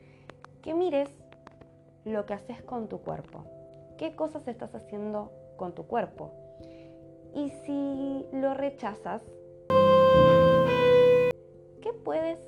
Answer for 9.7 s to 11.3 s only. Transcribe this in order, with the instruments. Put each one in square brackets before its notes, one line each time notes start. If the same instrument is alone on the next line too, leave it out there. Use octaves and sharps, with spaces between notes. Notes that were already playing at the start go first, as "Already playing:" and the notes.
Already playing: [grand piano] G2 E3 A3 D4 [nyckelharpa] C5
[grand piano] E2 C3 E3 A3 D4
[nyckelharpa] B4